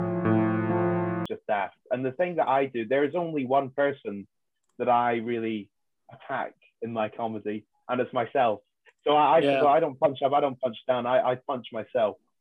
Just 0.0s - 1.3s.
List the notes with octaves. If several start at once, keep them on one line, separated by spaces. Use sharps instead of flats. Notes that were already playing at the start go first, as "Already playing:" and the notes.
Already playing: A2 F3 G#5
A2
F3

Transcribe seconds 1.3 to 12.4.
just daft. And the thing that I do, there is only one person that I really attack in my comedy, and it's myself. So I, I, Yeah. so I don't punch up, I don't punch down, I, I punch myself.